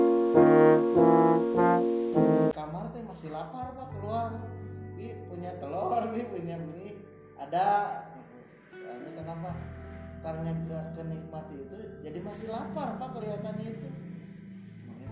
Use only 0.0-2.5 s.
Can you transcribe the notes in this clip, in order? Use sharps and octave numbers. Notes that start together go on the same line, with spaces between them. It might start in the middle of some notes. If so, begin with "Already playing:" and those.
Already playing: A#3 C#4 F4
D#3 A#3 C#4 F4
E3 A#3 C#4 F4
F3 A#3 C#4 F4
D#3 E3 A3 C4